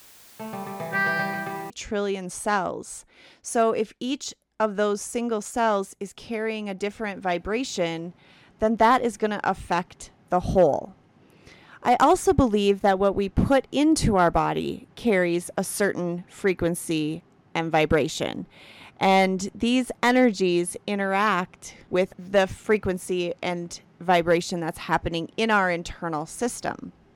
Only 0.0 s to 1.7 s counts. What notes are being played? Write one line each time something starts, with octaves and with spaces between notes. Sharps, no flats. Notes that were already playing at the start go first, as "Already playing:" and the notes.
A3
G3
G3
E3
G3 G4
E3
G3
G3
G3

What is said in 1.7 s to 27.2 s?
trillion cells. So, if each of those single cells is carrying a different vibration, then that is going to affect the whole. I also believe that what we put into our body carries a certain frequency and vibration. And these energies interact with the frequency and vibration that's happening in our internal system.